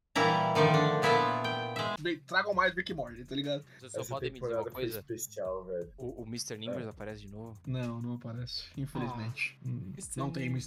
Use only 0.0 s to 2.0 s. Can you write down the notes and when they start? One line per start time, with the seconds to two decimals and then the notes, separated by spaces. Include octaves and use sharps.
0.16 A#2 E3 G3 E4 A#5
0.55 D3 D#3 F3 A3
0.74 D4
1.02 A#2 B3 E4 F4 E5 A5
1.44 G5
1.76 G#3 E5